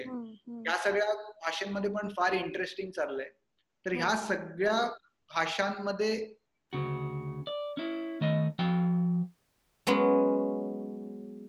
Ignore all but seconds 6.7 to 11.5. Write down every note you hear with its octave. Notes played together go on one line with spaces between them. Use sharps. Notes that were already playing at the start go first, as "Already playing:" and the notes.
D2 C#3 F#4
D5
C#4 E4
D#3 A3 D#5
F3 F#4 F5 G5
F#3 G#3 B3 C#4